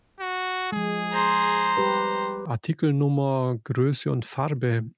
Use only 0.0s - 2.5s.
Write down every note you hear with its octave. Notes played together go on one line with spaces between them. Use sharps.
F#4
F3 G#3 G#4
C5 A#5
G3 G4 B4